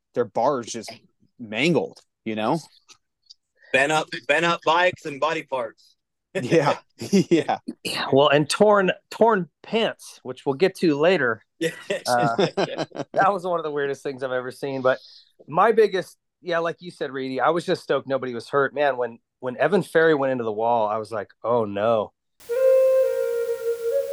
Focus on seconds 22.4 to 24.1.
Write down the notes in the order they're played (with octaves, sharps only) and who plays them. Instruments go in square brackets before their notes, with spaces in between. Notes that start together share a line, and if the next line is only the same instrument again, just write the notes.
[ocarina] A#4
C5
A#4
C#5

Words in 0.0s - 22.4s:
their bars just mangled. You know? Bent up bent up bikes and body parts. Yeah, yeah. Well, and torn torn pants, which we'll get to later. Yeah. Uh, That was one of the weirdest things I've ever seen. But my biggest, yeah, like you said, Reedy, I was just stoked nobody was hurt. Man, when when Evan Ferry went into the wall, I was like, oh no.